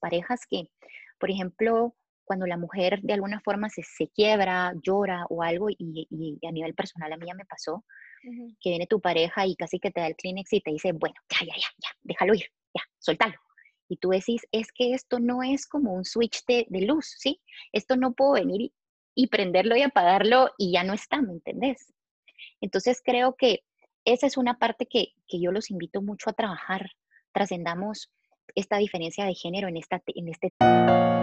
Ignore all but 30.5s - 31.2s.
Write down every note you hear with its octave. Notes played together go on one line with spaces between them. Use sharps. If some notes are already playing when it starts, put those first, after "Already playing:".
A#2 F3 D#5 F#5
C#5 F5